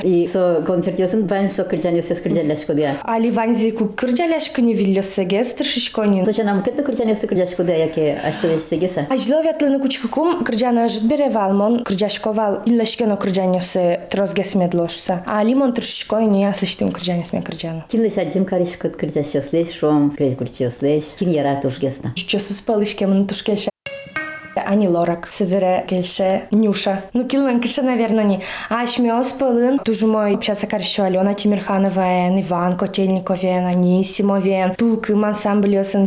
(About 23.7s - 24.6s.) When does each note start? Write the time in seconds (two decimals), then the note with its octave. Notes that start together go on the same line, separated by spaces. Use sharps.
23.86 C#5
24.16 D#4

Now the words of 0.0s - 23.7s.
И со концертесин байн сокыр жанебиз кыржалашкудыя али ванзи ку Соча нам тыршишконин сочанам кетти кыржанебиз кыржашкудыя яки аштелешсегеса ажловятлыны кучкукум кыржаны жыт беревалмон кыржашковал иллешкено кыржанесе трозгес медлошса а лимон тыршишкоини аслыштым кыржанесме кыржаны киллешаджим каришкыт кыржасёслеш шом крешгурчёслеш кин яратушгесна чусус палышкемын тушкеше